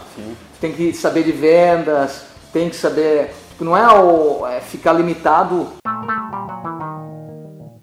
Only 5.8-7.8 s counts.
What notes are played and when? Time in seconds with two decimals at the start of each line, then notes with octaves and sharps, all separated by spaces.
5.85 A#2 A3 A4
6.01 A#3 A#4
6.08 A3 A4
6.17 G3
6.33 A#2 G3 G4
6.49 A#2 F#3 F#4
6.64 E3 A#3 E4
6.80 D#3 G3 D#4
6.96 A#2
7.12 A#2
7.29 A#3
7.45 G3
7.60 A#2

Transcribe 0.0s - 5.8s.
Sim. Tem que saber de vendas, tem que saber, tipo, não é, o, é ficar limitado